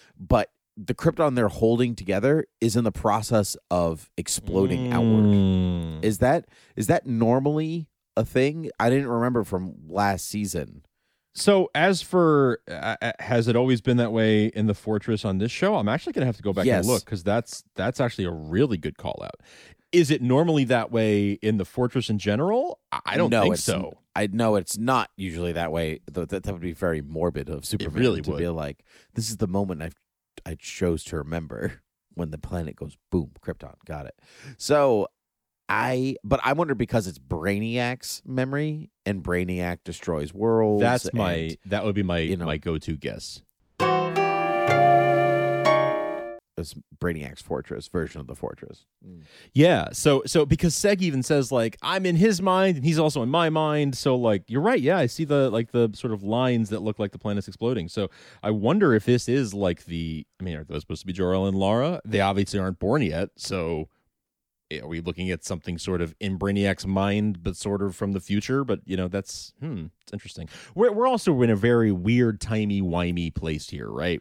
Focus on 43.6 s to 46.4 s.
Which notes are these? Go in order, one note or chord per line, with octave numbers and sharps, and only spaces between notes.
E3 F#4 C5
F4 G4 D5
C#3 F5
D#4 G#4 C#6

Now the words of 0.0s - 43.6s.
But the Krypton they're holding together is in the process of exploding outward. Mm. Is that is that normally a thing? I didn't remember from last season. So, as for uh, uh, has it always been that way in the fortress on this show? I'm actually going to have to go back Yes. and look because that's that's actually a really good call out. Is it normally that way in the fortress in general? I I don't No, think so. I know it's not usually that way. Th- That, that would be very morbid of Superman really to would. be like, this is the moment I've I chose to remember when the planet goes boom, Krypton, got it. So I, but I wonder because it's Brainiac's memory and Brainiac destroys worlds. That's my that would be my you know- my go to guess.